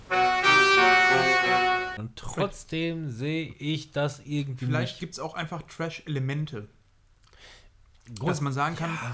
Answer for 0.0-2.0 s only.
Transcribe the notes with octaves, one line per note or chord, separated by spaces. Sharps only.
B2 F#3 F#4
C3 D#3 F#3 G4
A#2 F#3 F#4
C3 F3
B2 F#3 F#4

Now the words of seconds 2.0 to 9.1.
Und trotzdem sehe ich das irgendwie Vielleicht gibt es auch einfach Trash-Elemente. Dass man sagen kann,